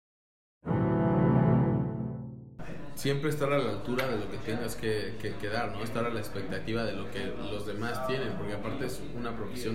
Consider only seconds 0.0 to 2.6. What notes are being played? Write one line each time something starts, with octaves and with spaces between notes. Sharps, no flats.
A1 D2 C3 E3 F#3 A3